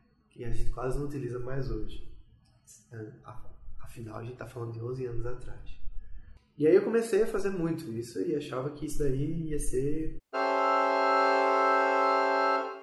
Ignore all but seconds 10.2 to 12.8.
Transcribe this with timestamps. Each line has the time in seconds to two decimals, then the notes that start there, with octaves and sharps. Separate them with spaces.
10.34 C#4 G4 A4 C5 E5 F6